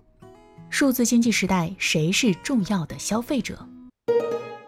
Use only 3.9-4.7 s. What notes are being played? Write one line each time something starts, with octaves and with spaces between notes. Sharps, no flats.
A#4
D#5
G#4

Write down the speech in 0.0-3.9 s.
数字经济时代，谁是重要的消费者？